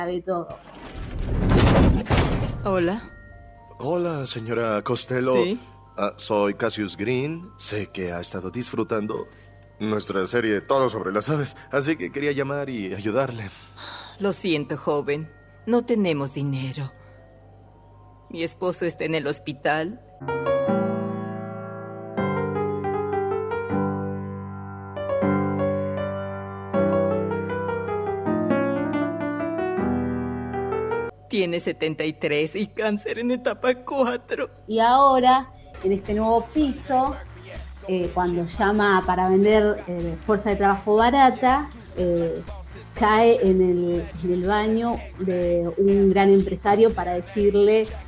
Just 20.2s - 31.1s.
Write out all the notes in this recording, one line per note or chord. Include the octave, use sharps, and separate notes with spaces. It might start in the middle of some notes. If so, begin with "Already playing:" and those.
Already playing: F2 C#3
A#4
C#5
A2 E3 G3
G2 D3 G3 C5
A#4
G#4
G4
G#4
G4
A4
A#4
G2 D3 G3 B4
D5
C#5
G2 D3 G3 C5
C#5
D5
G2 E3 G3 C#5
C#5
A4
A#4
B4
A#4
G#4
G4
A2 F3 D#4
C#4
D4
D#4
D4
E4
D4
E4
F#4
E2 B2 G3 G4
G4
A4
A#4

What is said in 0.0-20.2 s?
ve todo. Hola. Hola, señora Costello. Sí. Ah, soy Cassius Green. Sé que ha estado disfrutando nuestra serie Todo sobre las aves, así que quería llamar y ayudarle. Lo siento, joven. No tenemos dinero. Mi esposo está en el hospital.